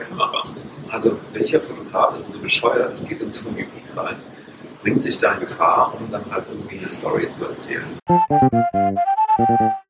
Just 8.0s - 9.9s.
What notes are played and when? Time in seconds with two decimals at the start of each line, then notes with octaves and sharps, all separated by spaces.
8.09 F3 A5
8.30 D3 G5
8.42 C3
8.52 A#2 F5
8.73 G2 F5
8.96 F5
9.06 G5
9.17 A5
9.28 A5
9.39 A#2 G5
9.49 A#2
9.60 A2